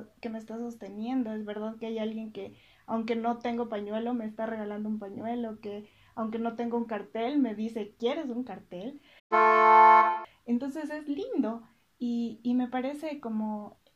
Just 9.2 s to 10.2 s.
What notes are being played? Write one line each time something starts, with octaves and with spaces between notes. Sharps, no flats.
A3 F4 A4